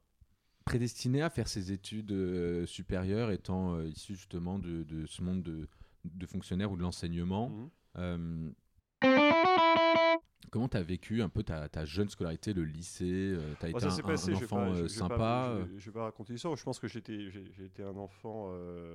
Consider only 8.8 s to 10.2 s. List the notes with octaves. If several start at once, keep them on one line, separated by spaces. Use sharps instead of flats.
C4
D4
E4
F#4
E4
E4
E4